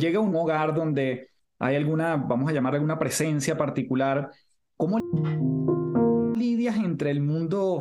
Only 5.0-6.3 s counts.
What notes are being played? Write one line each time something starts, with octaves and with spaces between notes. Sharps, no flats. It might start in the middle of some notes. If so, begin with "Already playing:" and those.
Already playing: F4
D#3
C3
F4
A#3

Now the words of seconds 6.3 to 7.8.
lidias entre el mundo